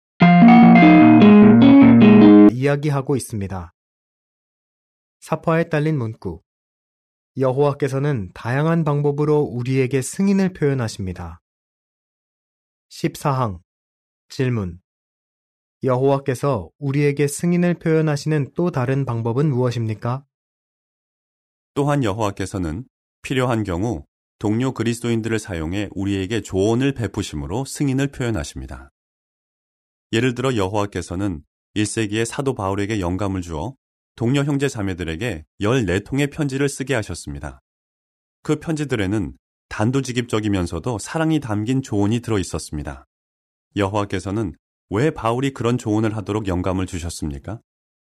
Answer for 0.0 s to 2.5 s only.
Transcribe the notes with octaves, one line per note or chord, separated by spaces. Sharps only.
F3 F5
A#3
F#5
F3
F5
D#4
A#2
G#3
A#2
C#4
A#2
G#3
D#4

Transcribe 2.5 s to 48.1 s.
이야기하고 있습니다. 사파에 딸린 문구 여호와께서는 다양한 방법으로 우리에게 승인을 표현하십니다. 14항 질문 여호와께서 우리에게 승인을 표현하시는 또 다른 방법은 무엇입니까? 또한 여호와께서는 필요한 경우 동료 그리스도인들을 사용해 우리에게 조언을 베푸심으로 승인을 표현하십니다. 예를 들어 여호와께서는 1세기의 사도 바울에게 영감을 주어 동료 형제 자매들에게 14통의 편지를 쓰게 하셨습니다. 그 편지들에는 단도직입적이면서도 사랑이 담긴 조언이 들어 있었습니다. 여호와께서는 왜 바울이 그런 조언을 하도록 영감을 주셨습니까?